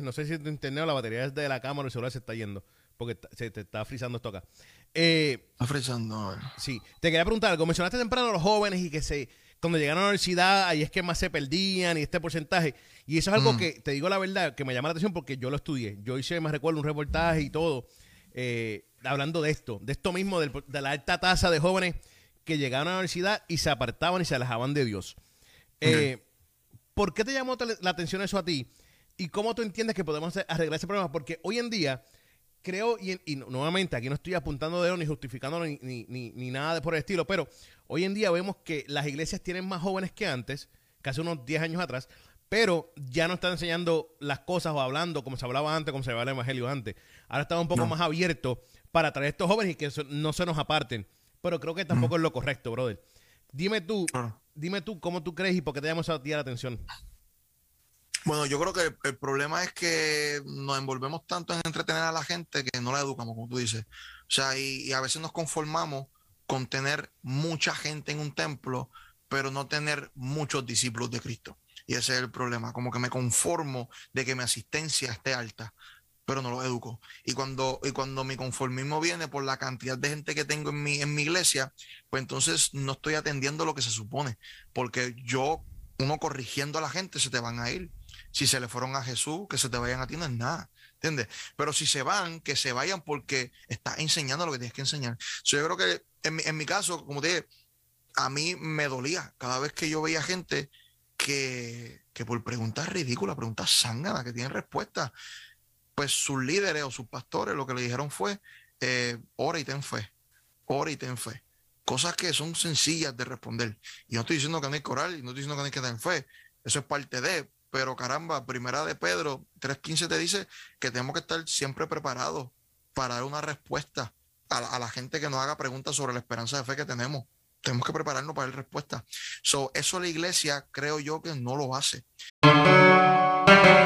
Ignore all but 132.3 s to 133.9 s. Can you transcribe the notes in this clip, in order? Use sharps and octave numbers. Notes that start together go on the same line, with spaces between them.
D3
F#3
G3
F#3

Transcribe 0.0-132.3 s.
No sé si tu internet o la batería es de la cámara o el celular se está yendo porque se te está frizando esto acá. Eh, está frizando. Sí. Te quería preguntar algo. Mencionaste temprano a los jóvenes y que se cuando llegaron a la universidad ahí es que más se perdían y este porcentaje. Y eso es algo mm. que, te digo la verdad, que me llama la atención porque yo lo estudié. Yo hice, me recuerdo, un reportaje y todo, eh, hablando de esto, de esto mismo, de la alta tasa de jóvenes que llegaron a la universidad y se apartaban y se alejaban de Dios. Eh, ¿Por qué te llamó la atención eso a ti? ¿Y cómo tú entiendes que podemos arreglar ese problema? Porque hoy en día creo, y, nuevamente, aquí no estoy apuntando de ni justificando ni, ni, nada de por el estilo, pero hoy en día vemos que las iglesias tienen más jóvenes que antes, casi unos 10 años atrás, pero ya no están enseñando las cosas o hablando como se hablaba antes, como se hablaba el evangelio antes. Ahora estamos un poco más abiertos para traer a estos jóvenes y que no se nos aparten. Pero creo que tampoco es lo correcto, brother. Dime tú, dime tú cómo tú crees y por qué te llama a ti la atención. Bueno, yo creo que el, problema es que nos envolvemos tanto en entretener a la gente que no la educamos, como tú dices. O sea, y, a veces nos conformamos con tener mucha gente en un templo, pero no tener muchos discípulos de Cristo. Y ese es el problema, como que me conformo de que mi asistencia esté alta, pero no lo educo. Y cuando, y cuando mi conformismo viene por la cantidad de gente que tengo en mi, en mi iglesia, pues entonces no estoy atendiendo lo que se supone, porque yo, uno corrigiendo a la gente, se te van a ir. Si se le fueron a Jesús, que se te vayan a ti no es nada. ¿Entiendes? Pero si se van, que se vayan porque estás enseñando lo que tienes que enseñar. yo creo que en mi, en mi caso, como te dije, a mí me dolía cada vez que yo veía gente que, que por preguntas ridículas, preguntas sánganas, que tienen respuesta, pues sus líderes o sus pastores lo que le dijeron fue, eh, ora y ten fe, ora y ten fe. Cosas que son sencillas de responder. Y no estoy diciendo que no hay coral, y no estoy diciendo que no hay que tener fe. Eso es parte de, pero caramba, primera de Pedro 3.15 te dice que tenemos que estar siempre preparados para dar una respuesta a la, a la gente que nos haga preguntas sobre la esperanza de fe que tenemos tenemos que prepararnos para dar respuesta. So, eso la iglesia creo yo que no lo hace.